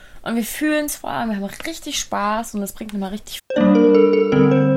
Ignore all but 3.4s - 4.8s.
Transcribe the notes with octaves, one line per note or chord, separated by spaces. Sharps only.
C5
G3 A#3 D4 D5
A#4
A4
A4
D3 G3 C4 A#4
C5